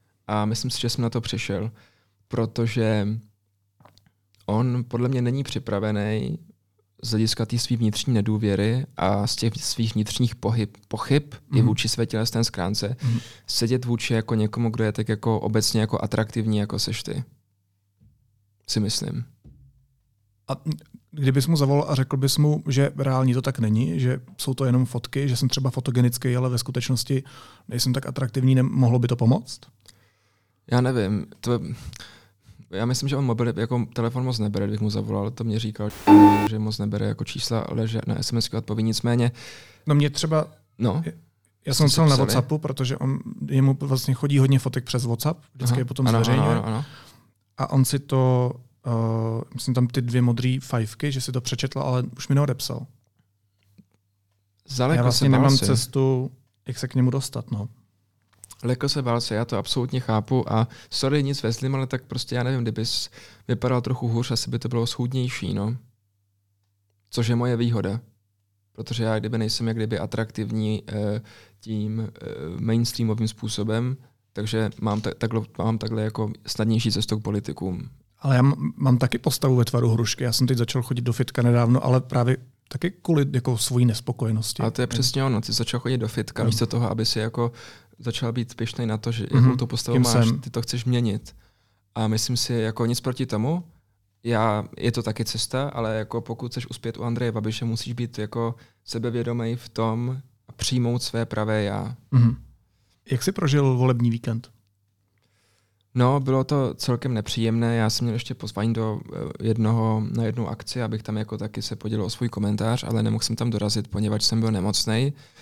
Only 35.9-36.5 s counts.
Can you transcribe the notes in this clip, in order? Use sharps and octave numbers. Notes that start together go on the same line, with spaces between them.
G#2 A5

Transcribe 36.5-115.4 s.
že moc nebere jako čísla, ale že na SMS odpoví. Nicméně, No mě třeba, no, já jsem psal na? WhatsAppu, protože on, jemu vlastně chodí hodně fotek přes WhatsApp, vždycky aha, je potom ano, zveřejňuje. ano, ano, ano. A on si to, uh, myslím tam ty dvě modré fajfky, že si to přečetl, ale už mi neodepsal. Zaleko já vlastně nemám si. cestu, jak se k němu dostat. No. Leko se bál se, já to absolutně chápu a sorry, nic ve zlým, ale tak prostě já nevím, kdybys vypadal trochu hůř, asi by to bylo schůdnější, no. Což je moje výhoda. Protože já kdyby nejsem jak kdyby atraktivní eh, tím eh, mainstreamovým způsobem, takže mám, ta, takhle, mám takhle jako snadnější cestu k politikům. Ale já m- mám taky postavu ve tvaru hrušky. Já jsem teď začal chodit do fitka nedávno, ale právě taky kvůli jako svojí nespokojenosti. Ale to je přesně ono, ty začal chodit do fitka, Ano. místo toho, aby si jako začal být pišnej na to, že Mhm, jakou tu postavu kým máš, jsem. ty to chceš měnit. a myslím si, jako nic proti tomu, já, je to taky cesta, ale jako pokud chceš uspět u Andreje Babiše, musíš být jako sebevědomý v tom a přijmout své pravé já. Mhm. Jak jsi prožil volební víkend? No, bylo to celkem nepříjemné. Já jsem měl ještě pozvání do eh, jednoho, na jednu akci, abych tam jako taky se podělil o svůj komentář, ale nemohl jsem tam dorazit, poněvadž jsem byl nemocný.